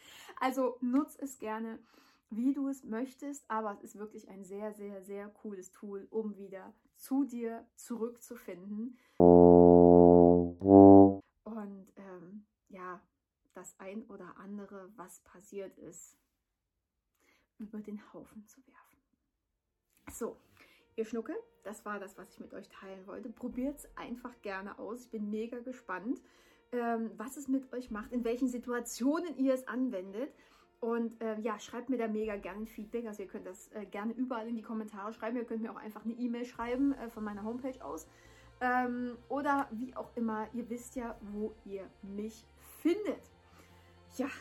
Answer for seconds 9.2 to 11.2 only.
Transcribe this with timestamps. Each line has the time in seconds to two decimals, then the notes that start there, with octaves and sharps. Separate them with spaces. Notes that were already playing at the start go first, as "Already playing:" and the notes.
Already playing: F2
10.64 G2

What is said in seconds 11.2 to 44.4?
und ähm, ja, das ein oder andere, was passiert ist, über den Haufen zu werfen. So, ihr Schnucke, das war das, was ich mit euch teilen wollte. Probiert es einfach gerne aus. Ich bin mega gespannt, ähm, was es mit euch macht, in welchen Situationen ihr es anwendet. Und äh, ja, schreibt mir da mega gerne ein Feedback. Also ihr könnt das äh, gerne überall in die Kommentare schreiben. Ihr könnt mir auch einfach eine E-Mail schreiben äh, von meiner Homepage aus. Ähm, oder wie auch immer, ihr wisst ja, wo ihr mich findet. Ja,